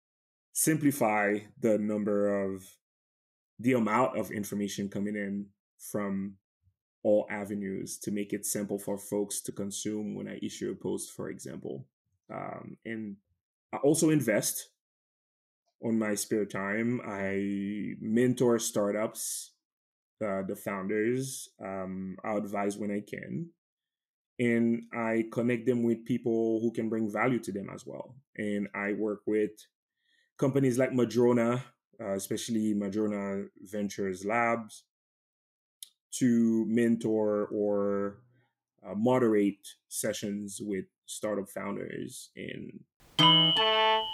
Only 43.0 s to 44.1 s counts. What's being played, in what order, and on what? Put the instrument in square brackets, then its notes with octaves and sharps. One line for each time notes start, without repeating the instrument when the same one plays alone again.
[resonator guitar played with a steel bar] E3 D#4 [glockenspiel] F#7 G7
[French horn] A3 [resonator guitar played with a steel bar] A5